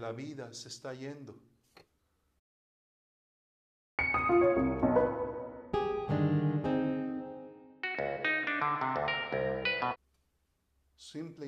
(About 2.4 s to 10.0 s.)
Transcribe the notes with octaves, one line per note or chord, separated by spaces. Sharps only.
C#7
D#6
F4
C#5
C2
B1
B4
G4 G#4
G2 D3 D#3 G#3 D4
C4 D#4 G#4
F#4
C#2
D#4
D4
D3
C3
D2
A#4
C2
B4
B2